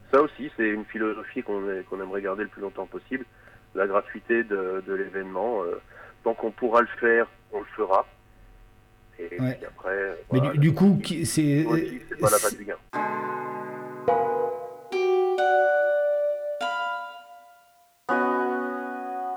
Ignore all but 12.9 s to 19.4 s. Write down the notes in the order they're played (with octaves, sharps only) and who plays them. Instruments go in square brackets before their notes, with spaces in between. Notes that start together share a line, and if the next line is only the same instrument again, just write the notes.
[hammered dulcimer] B2 D3 G#3
[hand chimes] A#4 [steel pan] B4 [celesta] F5 G#5
[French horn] F#4 [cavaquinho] G4
[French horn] D5 [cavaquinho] F#5
[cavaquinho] F5 B5
[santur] B3 C#4 F#4 D#5